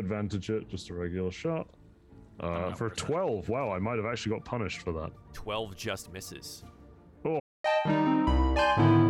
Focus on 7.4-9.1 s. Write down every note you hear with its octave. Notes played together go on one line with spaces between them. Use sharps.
D#5 G5 A5
D#3 G3 D#4
C4 D#4
C2 B5
D5 G#5 A5 C6 G6
A2 D3 D#3 B3 E4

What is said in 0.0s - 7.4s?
advantage it, just a regular shot. Uh, for worth it. 12, wow, I might have actually got punished for that. 12 just misses Oh,